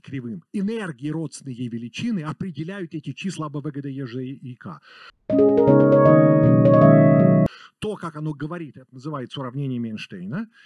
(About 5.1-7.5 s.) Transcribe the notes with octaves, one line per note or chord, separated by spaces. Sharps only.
A#2 G#3 C#4 D#5
G#4
G#4
A#4
C#3 G#3 B3 D#4 C#5
C#5
C#5
D#3 A#3 D#4 D#5
B2 F#3 A#3 C#4
C#5
D#5
D#3 G#3 C#4 E5
B2 F#3 C#4